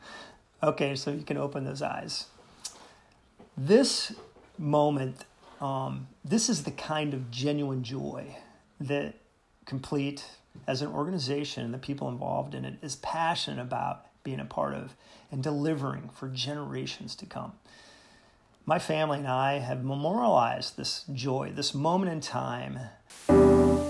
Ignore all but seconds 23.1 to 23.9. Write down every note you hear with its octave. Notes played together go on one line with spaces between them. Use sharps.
E2 C3 G3 D4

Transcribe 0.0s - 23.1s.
okay, so you can open those eyes. This moment, um, this is the kind of genuine joy that Complete as an organization, and the people involved in it, is passionate about being a part of and delivering for generations to come. My family and I have memorialized this joy, this moment in time